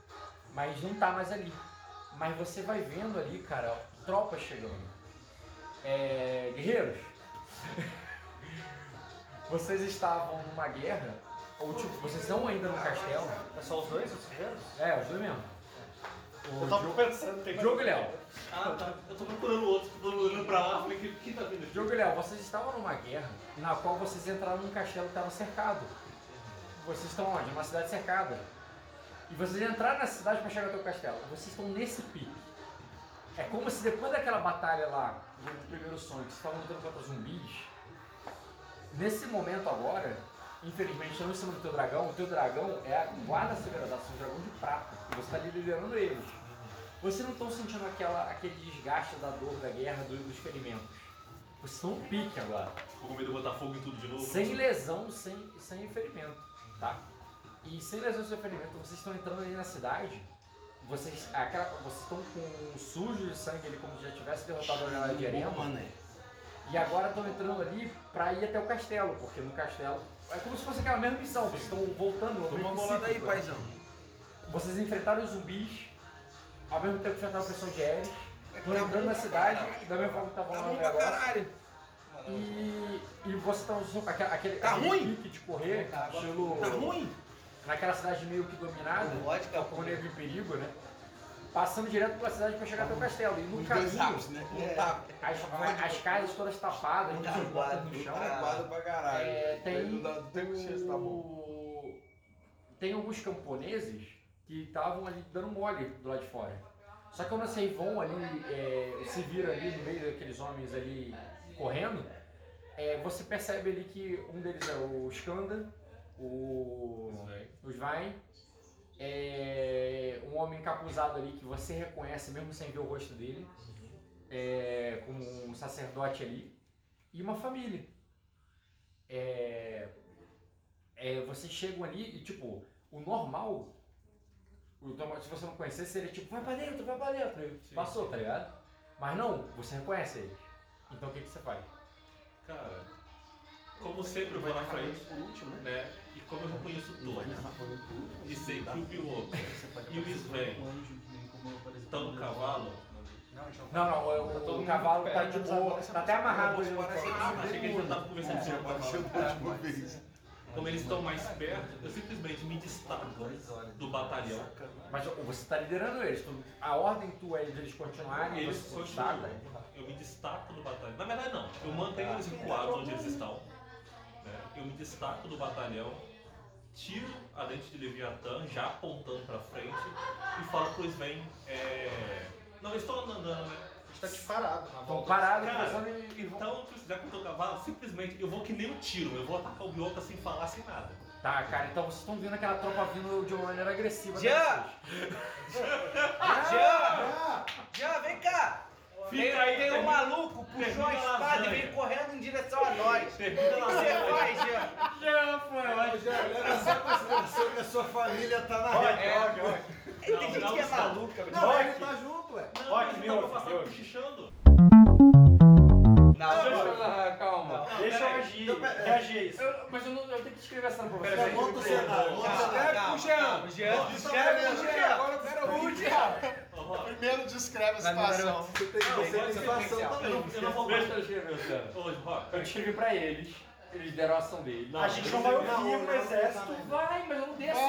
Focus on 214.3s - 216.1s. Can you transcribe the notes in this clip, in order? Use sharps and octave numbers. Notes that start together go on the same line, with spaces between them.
C#2
F3
A3
F1
C#4
C#3
F2
E3
D2
F#1
A2
D#2